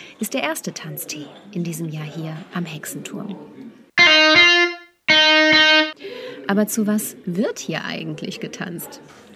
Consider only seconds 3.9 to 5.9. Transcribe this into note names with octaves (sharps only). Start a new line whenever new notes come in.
F4
D#4
F4
D#4
D#4